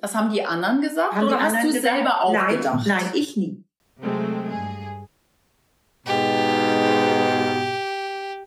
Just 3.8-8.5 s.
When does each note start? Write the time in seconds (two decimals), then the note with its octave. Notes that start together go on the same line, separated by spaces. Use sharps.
4.01 C3 F#3 G#3 A3 C4
4.51 G2 G#4
6.06 G#2 B2 G4